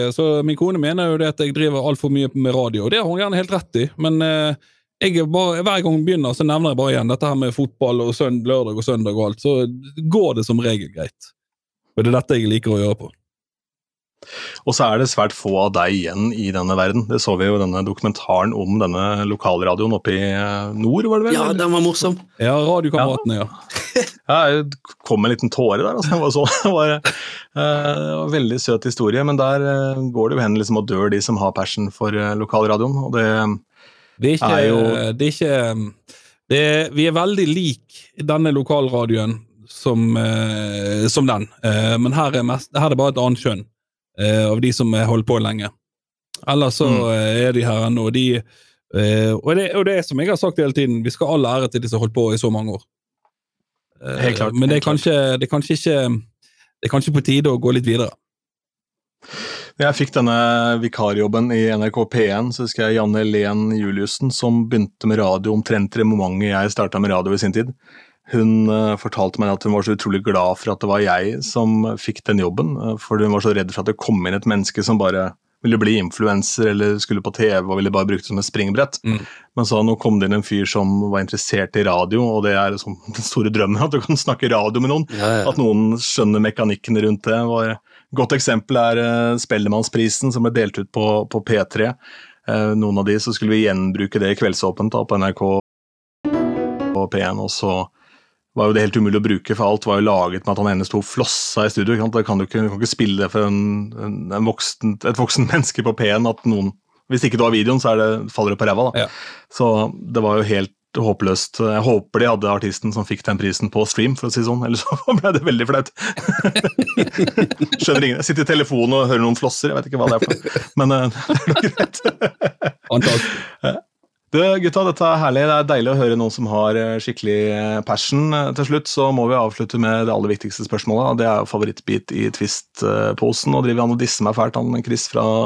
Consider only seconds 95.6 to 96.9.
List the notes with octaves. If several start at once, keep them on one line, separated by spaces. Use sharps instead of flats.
D4
B2 E4
B3
C#4